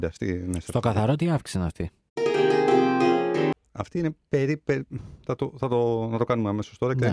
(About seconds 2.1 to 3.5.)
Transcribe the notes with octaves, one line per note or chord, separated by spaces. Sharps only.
A#4
G#4
C3 D#3 A#3 G4
G#4
C3 F3 C4 G4
F3 A#3 C#4 G#4
D#3 G3 C4